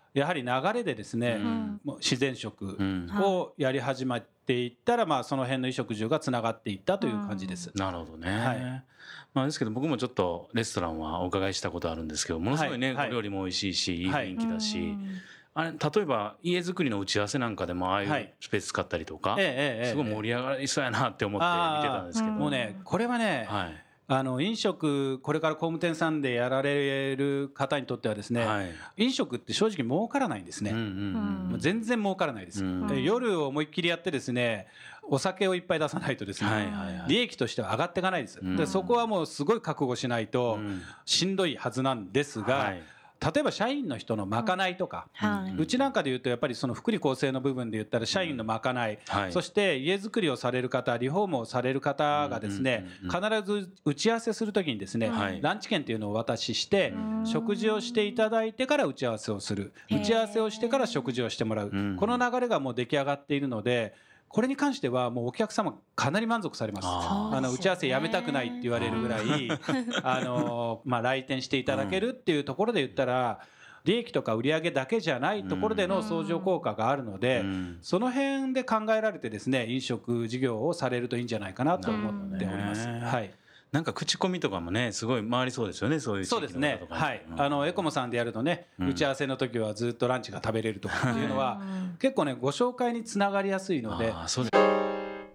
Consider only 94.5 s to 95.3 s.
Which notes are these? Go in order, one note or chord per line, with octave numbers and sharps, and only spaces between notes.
G3 D#4 G#4 C5 C#5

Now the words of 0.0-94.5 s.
やはり流れでですね、ん。もう自然食うん。をやり始めていったら、まあその辺の衣食住がつながっていったという感じです。なるほどね。はい。まあですけど僕もちょっとレストランはお伺いしたことあるんですけど、ものすごいね、はい。はい。お料理も美味しいし、い。い雰囲気だし、あれ例えば家づくりの打ち合わせなんかでもああいはい。うスペース使ったりとか、ええええすごい盛り上がりそうやなって思って見てたんですけど、もうね、これはね、はいあの飲食、これから工務店さんでやられる方にとってはですね、はい。飲食って正直儲からないんですね。うんうんもう全然儲からないです、うん。で夜を思いっきりやってですねお酒をいっぱい出さないとですね、はいはいはい。利益としては上がっていかないです、ん。でそこはもうすごい覚悟しないとん。しんどいはずなんですが、はい例えば社員の人のまかないとか、はい。うちなんかで言うとやっぱりその福利厚生の部分で言ったら社員のまかない、はい。そして家づくりをされる方リフォームをされる方がですね、必ず打ち合わせするときにですね、はい。ランチ券っていうのをお渡しして、食事をしていただいてから打ち合わせをする。打ち合わせをしてから食事をしてもらう、ん。この流れがもう出来上がっているのでこれに関してはもうお客様かなり満足されます。ああの打ち合わせやめたくないって言われるぐらい、あのまあ来店していただけるっていうところで言ったら。利益とか売上だけじゃないところでの相乗効果があるので、うんその辺で考えられてですね飲食事業をされるといいんじゃないかなと思っております。ねはい。なんか口コミとかもねすごい回りそうですよねそういう地そうですね。はい。うん。あの、エコモさんでやるとね、うん。打ち合わせの時はずっとランチが食べれるとかっていうのは、結構ね、ご紹介につながりやすいので、そね。